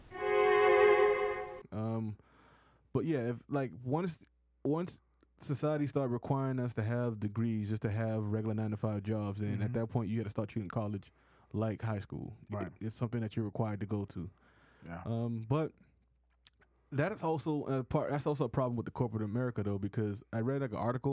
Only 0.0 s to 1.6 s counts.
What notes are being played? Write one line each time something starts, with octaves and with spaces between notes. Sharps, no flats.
F#4 G#4 C5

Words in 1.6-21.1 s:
Um, but yeah, if like once once society started requiring us to have degrees just to have regular nine to five jobs, and at Mhm. that point you had to start treating college like high school. Right. It- it's something that you're required to go to. Yeah. Um, but that is also a part. That's also a problem with the corporate America though, because I read like an article